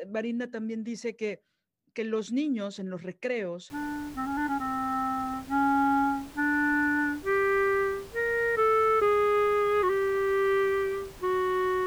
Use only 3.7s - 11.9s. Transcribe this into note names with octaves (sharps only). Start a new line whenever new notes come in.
D4
C4
C#4
D4
C#4
C4
C#4
D4
G4
A#4
A4
G#4
F#4
G4
F#4